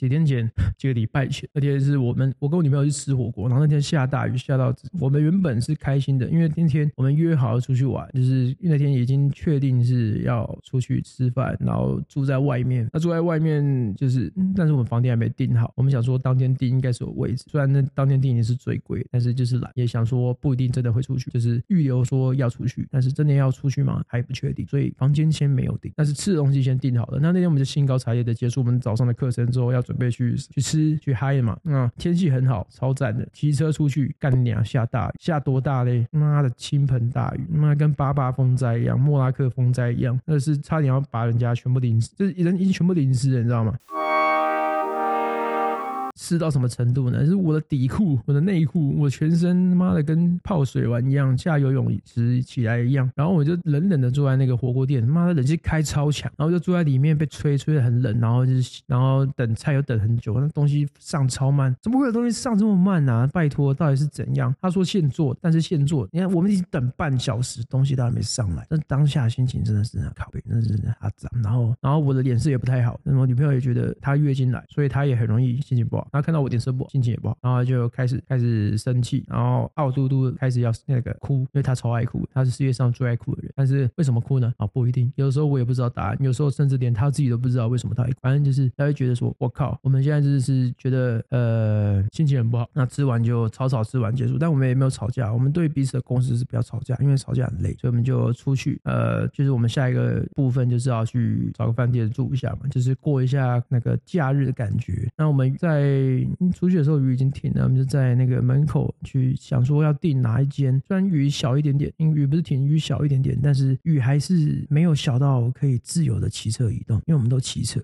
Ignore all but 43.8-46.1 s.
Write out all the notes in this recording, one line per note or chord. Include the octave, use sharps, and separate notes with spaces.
A#3 D#4 G4 C#6
G3 A#3 D#4 G4
C4 G4 C#6